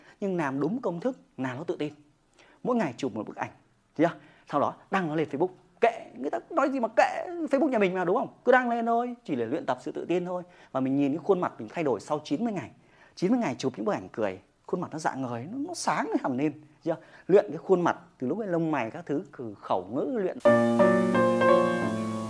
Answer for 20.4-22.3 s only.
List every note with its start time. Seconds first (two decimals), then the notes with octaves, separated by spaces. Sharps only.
20.45 A#2 D5
20.79 F#3 D5
21.13 A#2 C5
21.41 C5
21.48 F3 C#5
21.82 A2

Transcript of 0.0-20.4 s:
Nhưng làm đúng công thức, làm nó tự tin. Mỗi ngày chụp một bức ảnh. Chưa? Sau đó, đăng nó lên facebook. Kệ, người ta nói gì mà kệ facebook nhà mình mà, đúng không? Cứ đăng lên thôi. Chỉ để luyện tập sự tự tin thôi. Và mình nhìn cái khuôn mặt mình thay đổi sau 90 ngày. 90 ngày chụp những bức ảnh cười khuôn mặt nó dạng người nó, nó sáng hẳn lên chưa? Luyện cái khuôn mặt từ lúc cái lông mày các thứ cử khẩu ngữ luyện